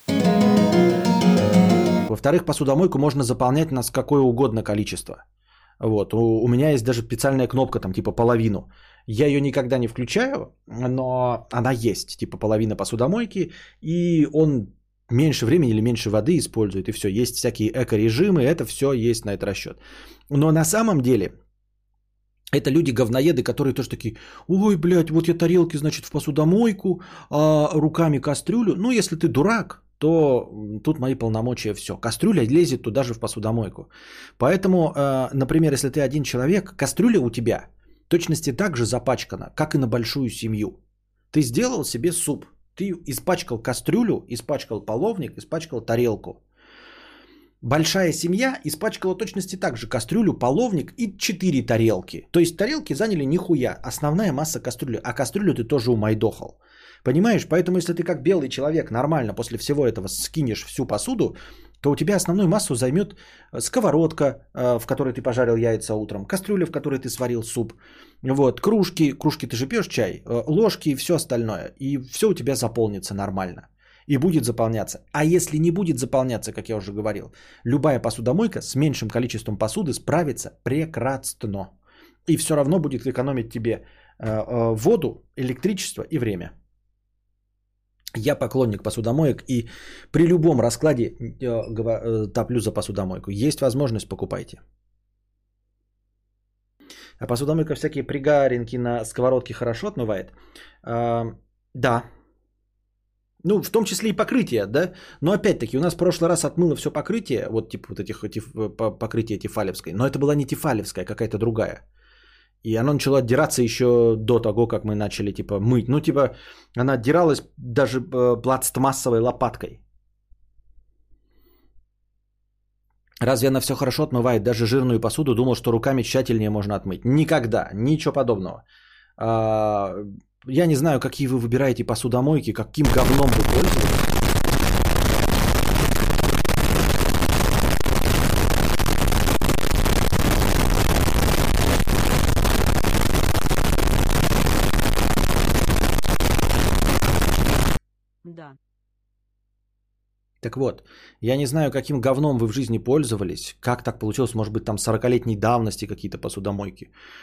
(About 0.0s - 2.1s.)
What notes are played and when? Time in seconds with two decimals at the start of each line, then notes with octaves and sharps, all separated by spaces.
0.08 G#3 C#4
0.20 B3
0.24 G#3 A#3
0.41 B2 B3
0.57 B2 D#4
0.72 F#3 F4
0.89 A#3
1.05 A#3 A#4
1.21 F#3 G#4
1.37 G#2 G#4
1.53 F#3 F#4
1.69 A#3 F4
1.86 D#4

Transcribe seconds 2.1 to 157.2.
Во-вторых, посудомойку можно заполнять на какое угодно количество. Вот. У, у меня есть даже специальная кнопка, там типа половину. Я ее никогда не включаю, но она есть, типа половина посудомойки, и он меньше времени или меньше воды использует, и все. Есть всякие эко-режимы, это все есть на этот расчет. Но на самом деле это люди-говноеды, которые тоже такие, ой, блядь, вот я тарелки, значит, в посудомойку, а руками кастрюлю. Ну, если ты дурак, то тут мои полномочия все. Кастрюля лезет туда же в посудомойку. Поэтому, э, например, если ты один человек, кастрюля у тебя точности так же запачкана, как и на большую семью. Ты сделал себе суп, ты испачкал кастрюлю, испачкал половник, испачкал тарелку. Большая семья испачкала точности так же кастрюлю, половник и 4 тарелки. То есть тарелки заняли нихуя, основная масса кастрюли, а кастрюлю ты тоже умайдохал. Понимаешь? Поэтому если ты как белый человек нормально после всего этого скинешь всю посуду, то у тебя основную массу займет э, сковородка, э, в которой ты пожарил яйца утром, кастрюля, в которой ты сварил суп, вот, кружки, кружки ты же пьешь чай, э, ложки и все остальное. И все у тебя заполнится нормально. И будет заполняться. А если не будет заполняться, как я уже говорил, любая посудомойка с меньшим количеством посуды справится прекрасно. И все равно будет экономить тебе воду, электричество и время. Я поклонник посудомоек и при любом раскладе э, э, топлю за посудомойку. Есть возможность, покупайте. А посудомойка всякие пригаринки на сковородке хорошо отмывает? А, да. Ну, в том числе и покрытие, да? Но опять-таки, у нас в прошлый раз отмыло все покрытие, вот типа вот этих, этих покрытие тефалевское, но это была не тефалевская, какая-то другая. И оно начало отдираться еще до того, как мы начали, типа, мыть. Ну, типа, она отдиралась даже э, пластмассовой лопаткой. Разве она все хорошо отмывает даже жирную посуду? Думал, что руками тщательнее можно отмыть. Никогда, ничего подобного. А, я не знаю, какие вы выбираете посудомойки, каким говном вы пользуетесь. Да. Так вот, я не знаю, каким говном вы в жизни пользовались, как так получилось, может быть, там 40-летней давности какие-то посудомойки.